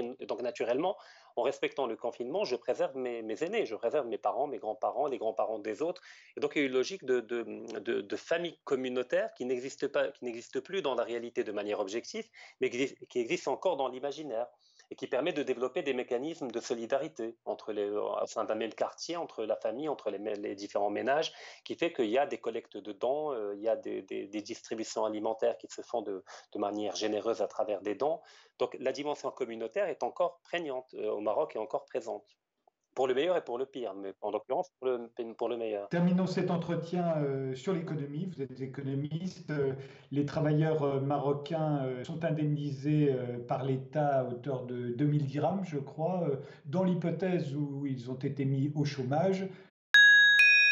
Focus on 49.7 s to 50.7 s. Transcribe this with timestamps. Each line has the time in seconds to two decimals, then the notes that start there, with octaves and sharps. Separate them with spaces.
49.94 G#6
50.39 D#7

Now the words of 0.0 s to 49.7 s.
Et donc, naturellement, en respectant le confinement, je préserve mes, aînés, je préserve mes parents, mes grands-parents, les grands-parents des autres. Et donc, il y a une logique de, famille communautaire qui n'existe pas, qui n'existe plus dans la réalité de manière objective, mais qui existe encore dans l'imaginaire et qui permet de développer des mécanismes de solidarité entre les, sein d'un même quartier, entre la famille, entre les, différents ménages, qui fait qu'il y a des collectes de dons, euh, il y a des, distributions alimentaires qui se font de, de, manière généreuse à travers des dons. Donc la dimension communautaire est encore prégnante euh, au Maroc et encore présente pour le meilleur et pour le pire, mais en l'occurrence pour le, pour le meilleur. Terminons cet entretien euh, sur l'économie. Vous êtes économiste. Euh, les travailleurs euh, marocains sont indemnisés par l'État à hauteur de 2000 dirhams, je crois, dans l'hypothèse où ils ont été mis au chômage